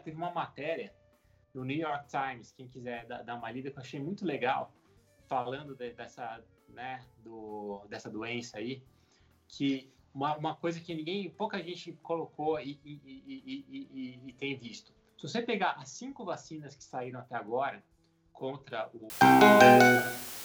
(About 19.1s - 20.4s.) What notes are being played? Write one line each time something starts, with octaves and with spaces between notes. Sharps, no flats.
C2 G5
G#3 F#5
B2 G5
F#5